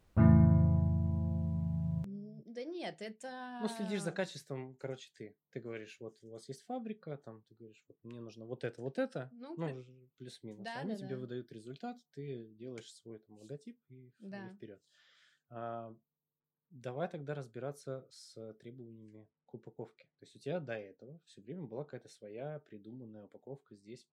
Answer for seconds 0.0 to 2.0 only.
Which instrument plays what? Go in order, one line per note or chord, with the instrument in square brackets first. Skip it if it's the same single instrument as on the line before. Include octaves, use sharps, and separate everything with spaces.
[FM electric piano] F2 A2 C#3 E3